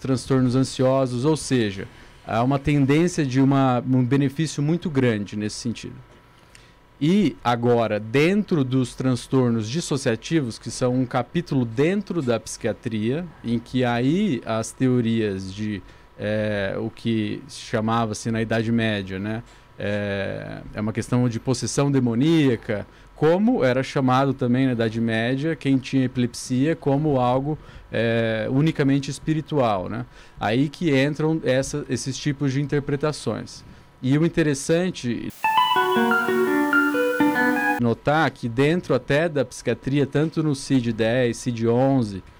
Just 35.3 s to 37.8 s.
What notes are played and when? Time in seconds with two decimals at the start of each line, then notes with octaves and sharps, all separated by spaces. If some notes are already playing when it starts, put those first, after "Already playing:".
35.44 A5
35.57 B5
35.76 F#4
35.96 A#3
36.11 F6
36.28 F#4
36.47 D4
36.73 F6
36.94 B4
37.20 D4
37.35 B3
37.56 G#5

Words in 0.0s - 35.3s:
transtornos ansiosos, ou seja, há uma tendência de uma, um benefício muito grande nesse sentido. E agora, dentro dos transtornos dissociativos, que são um capítulo dentro da psiquiatria, em que aí as teorias de é, o que chamava-se na Idade Média, né? É, é uma questão de possessão demoníaca, como era chamado também na Idade Média quem tinha epilepsia como algo é, unicamente espiritual. Né? Aí que entram essa, esses tipos de interpretações. E o interessante